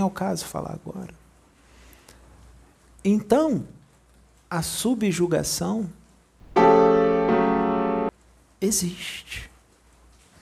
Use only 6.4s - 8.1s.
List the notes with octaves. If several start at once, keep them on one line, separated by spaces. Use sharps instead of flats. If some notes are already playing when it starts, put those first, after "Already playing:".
C#3 F3 A3 G4 A4
C#3 F#3 A3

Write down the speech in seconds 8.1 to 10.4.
existe.